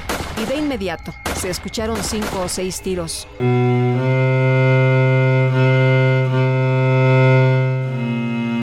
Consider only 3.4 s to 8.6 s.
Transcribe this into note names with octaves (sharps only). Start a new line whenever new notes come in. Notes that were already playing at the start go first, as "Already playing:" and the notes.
Already playing: B2
C3
C3
C3
A#2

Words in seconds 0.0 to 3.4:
y de inmediato se escucharon cinco o seis tiros.